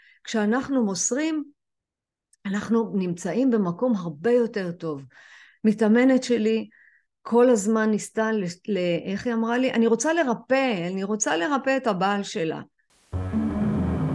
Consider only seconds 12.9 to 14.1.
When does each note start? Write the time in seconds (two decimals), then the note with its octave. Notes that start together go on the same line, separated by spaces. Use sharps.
13.13 F#2
13.33 A3 D4
13.48 D#1 G#3
13.61 B2 D#3 G#3
13.75 E2 E3 F#3 C4
13.96 G2 D3 D#3